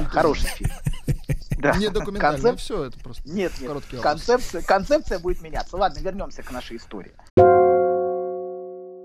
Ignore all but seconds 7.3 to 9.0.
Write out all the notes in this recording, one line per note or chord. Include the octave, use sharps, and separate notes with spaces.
F#4 C5 F5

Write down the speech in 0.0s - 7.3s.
Хороший фильм. Да. Не документальные, Концеп- все это просто Нет, нет. Концепция, концепция будет меняться. Ладно, вернемся к нашей истории.